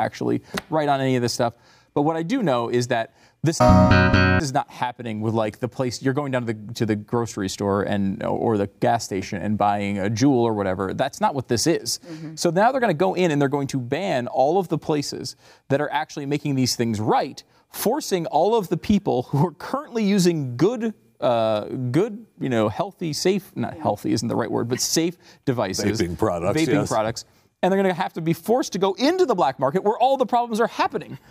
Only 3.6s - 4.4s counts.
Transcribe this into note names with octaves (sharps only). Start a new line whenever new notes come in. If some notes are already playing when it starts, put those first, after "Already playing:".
Already playing: B2 F#3 B3 D#4
F#2
F#2
F#2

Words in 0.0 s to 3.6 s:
actually right on any of this stuff. But what I do know is that this